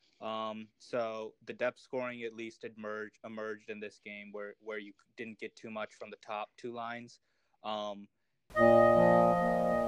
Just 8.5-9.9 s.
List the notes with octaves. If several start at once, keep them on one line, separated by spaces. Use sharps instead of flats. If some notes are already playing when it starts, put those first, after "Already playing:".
A#2 D#5
F3
A#2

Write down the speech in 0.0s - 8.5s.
Um, so the depth scoring at least emerged emerged in this game where where you didn't get too much from the top two lines. Um,